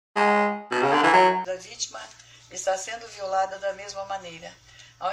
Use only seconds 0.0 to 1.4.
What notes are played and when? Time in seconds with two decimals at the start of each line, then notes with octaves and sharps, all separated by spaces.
0.16 G#3
0.71 B2
0.82 C#3
0.93 D3
1.03 E3
1.13 F#3